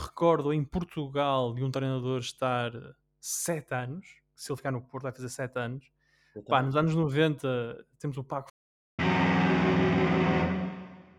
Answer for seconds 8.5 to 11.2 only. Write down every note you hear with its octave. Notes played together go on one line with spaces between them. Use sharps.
E2 F#3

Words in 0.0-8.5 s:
recordo em Portugal de um treinador estar sete anos. Se ele ficar no Porto, vai fazer sete anos. Eu Pá, nos anos 90 temos o Paco